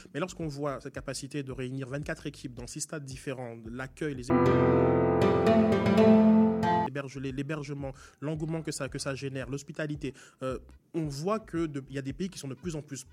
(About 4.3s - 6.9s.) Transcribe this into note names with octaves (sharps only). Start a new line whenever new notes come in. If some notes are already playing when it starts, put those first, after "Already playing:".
Already playing: F2 C3 F3 B3 E4
G3
G3
A3
G3
G3
A3
F3